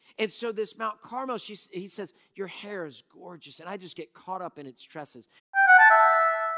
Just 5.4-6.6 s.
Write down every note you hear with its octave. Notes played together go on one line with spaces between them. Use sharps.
G5
F#5
A5
E5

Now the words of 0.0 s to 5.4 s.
And so this Mount Carmel, she, he says, your hair is gorgeous. And I just get caught up in its tresses.